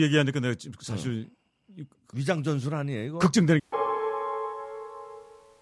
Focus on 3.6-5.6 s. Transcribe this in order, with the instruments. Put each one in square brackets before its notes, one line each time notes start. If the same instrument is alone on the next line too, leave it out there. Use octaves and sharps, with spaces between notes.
[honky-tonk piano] A4 A#4 C#5 G#5 C6 D6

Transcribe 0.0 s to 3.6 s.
얘기하니까 내가 지금 사실 위장 전술 아니에요, 이거? 걱정되는